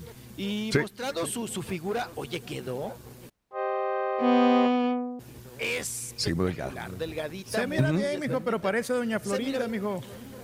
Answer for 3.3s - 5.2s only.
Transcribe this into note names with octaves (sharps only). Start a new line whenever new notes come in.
G4 C5 D#5
B3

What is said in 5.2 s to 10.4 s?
Es Sí, muy delgada. delgadita. Se mira bien, mijo, pero parece Doña Florinda, mijo.